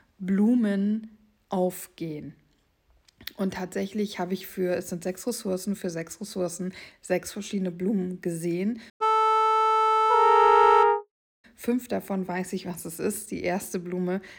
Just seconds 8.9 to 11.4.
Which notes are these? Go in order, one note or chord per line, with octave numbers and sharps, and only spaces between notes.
A4
G#4 A#4